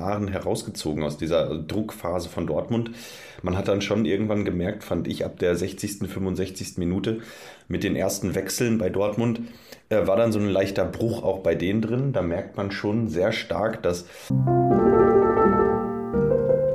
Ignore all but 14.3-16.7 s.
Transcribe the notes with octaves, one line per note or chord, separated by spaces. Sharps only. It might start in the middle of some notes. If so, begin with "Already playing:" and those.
Already playing: C3 G3
F4
A#2 G3 G4
A4
G4
A4
G4
A4
G4
A4
G4
A4
A#2 G3 G4
A4
G4
D3 G3 A#4
C5
C5